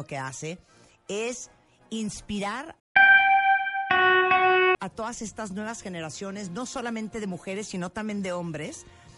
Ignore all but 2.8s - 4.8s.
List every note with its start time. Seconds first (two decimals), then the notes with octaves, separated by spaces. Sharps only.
2.96 G5
3.91 F#4
4.31 F#4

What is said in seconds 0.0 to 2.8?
que hace, es inspirar